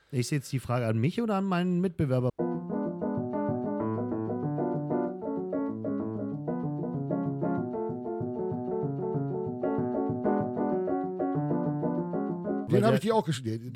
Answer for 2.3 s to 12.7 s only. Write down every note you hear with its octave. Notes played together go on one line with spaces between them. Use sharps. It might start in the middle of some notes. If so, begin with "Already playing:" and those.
F3 B3 F4
F3
G#3 B3 D4
F3
G#3 B3 D4
B2
G#3 D4
B2
G#3 D4
A2
F#3 B3
A2
F#3 B3
D3
F#3 B3 D4 F4
D3
F#3 B3 D4 F4
F#3
A3 C#4
F#3
A3 C#4
A2
G#3 C#4
A2
G#3 C#4
D3
F3 B3
D3
F3 B3
C#3
F3 G#3 C#4 F4
C#3
F3 G#3 C#4 F4
B2
A3 F4
B2
A3 F4
B2
F#3 A3
B2
F#3 A3
C#3
F#3 A3
C#3
F#3 A3
B2
A3 C#4 F#4
B2
A3 C#4 F#4
B2
G#3 B3 D4 F#4
B2
G#3 B3 D4 F#4
F#3
C#4 F#4
F#3
C#4 F#4
D3
F3 B3 D4
D3
F3 B3 D4
F3
G#3 C#4 F#4
F3
G#3 C#4 F#4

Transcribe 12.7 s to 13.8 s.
Den habe ich dir auch gestellt.